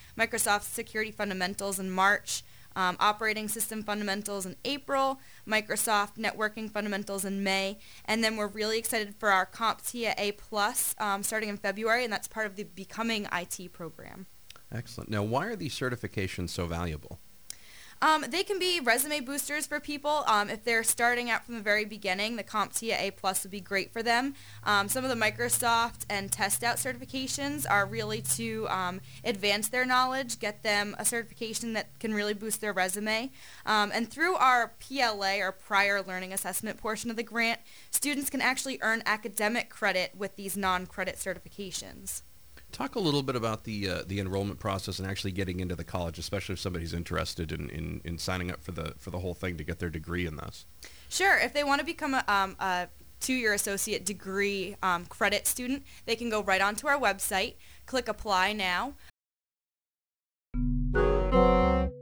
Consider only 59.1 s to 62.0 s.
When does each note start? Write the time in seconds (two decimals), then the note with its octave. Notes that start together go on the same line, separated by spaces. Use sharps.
60.54 D#1 C#3 B3
60.94 F#1 D#3 E3 F#3 G#4 B4 F#6
61.32 F#3 C4 B4
61.63 C#2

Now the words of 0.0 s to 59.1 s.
Microsoft Security Fundamentals in March, um, Operating System Fundamentals in April, Microsoft Networking Fundamentals in May, and then we're really excited for our CompTIA A Plus um, starting in February, and that's part of the Becoming IT program. Excellent. Now, why are these certifications so valuable? Um, they can be resume boosters for people. Um, if they're starting out from the very beginning, the CompTIA A Plus would be great for them. Um, some of the Microsoft and TestOut certifications are really to um, advance their knowledge, get them a certification that can really boost their resume. Um, and through our PLA, or Prior Learning Assessment portion of the grant, students can actually earn academic credit with these non-credit certifications. Talk a little bit about the uh, the enrollment process and actually getting into the college, especially if somebody's interested in, in, in signing up for the for the whole thing to get their degree in this. Sure. If they want to become a, um, a two-year associate degree um, credit student, they can go right onto our website, click apply now,